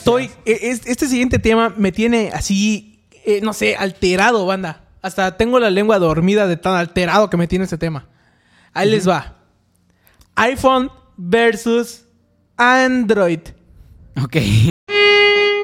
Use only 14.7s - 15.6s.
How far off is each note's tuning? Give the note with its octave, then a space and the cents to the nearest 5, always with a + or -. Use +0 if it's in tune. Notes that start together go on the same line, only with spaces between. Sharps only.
G#4 -20